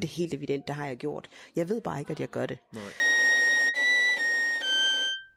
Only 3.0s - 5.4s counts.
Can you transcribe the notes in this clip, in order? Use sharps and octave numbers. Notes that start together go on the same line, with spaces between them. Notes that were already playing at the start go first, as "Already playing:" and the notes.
Already playing: A#6
B6
A#6
G6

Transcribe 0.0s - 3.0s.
det er helt evident, det har jeg gjort. Jeg ved bare ikke, at jeg gør det. Nej.